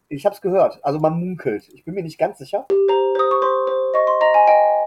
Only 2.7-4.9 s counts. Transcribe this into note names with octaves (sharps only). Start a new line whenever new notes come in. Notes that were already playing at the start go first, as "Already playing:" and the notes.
Already playing: G4
C5 A#5
C5 D#6
C#6
C5 C6
C5
D#5 C#6
C6
D#5 A#5
G#5
D#5 G5